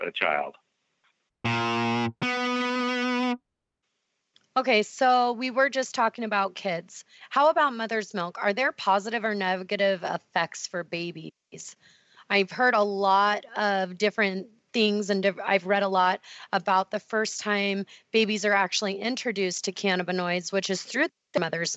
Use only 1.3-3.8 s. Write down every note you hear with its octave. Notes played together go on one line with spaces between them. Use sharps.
A#2
B3